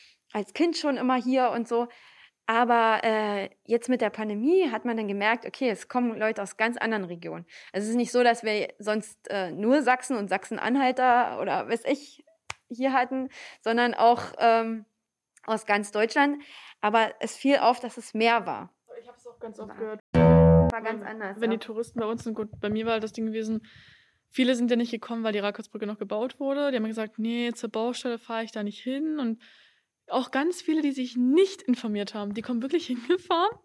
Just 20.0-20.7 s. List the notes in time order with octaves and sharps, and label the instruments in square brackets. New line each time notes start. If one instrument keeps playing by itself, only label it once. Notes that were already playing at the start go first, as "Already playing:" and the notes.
[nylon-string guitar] E2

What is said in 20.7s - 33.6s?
War ganz anders. Wenn ja. die Touristen bei uns sind, gut, bei mir war das Ding gewesen, viele sind ja nicht gekommen, weil die Rakotsbrücke noch gebaut wurde. Die haben gesagt, nee, zur Baustelle fahre ich da nicht hin und auch ganz viele, die sich nicht informiert haben, die kommen wirklich hingefahren.